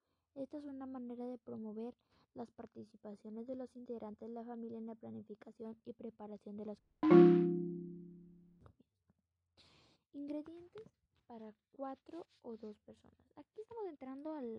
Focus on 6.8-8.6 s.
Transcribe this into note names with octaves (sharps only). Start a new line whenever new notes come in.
D#4
F3 G#3 C#4 F4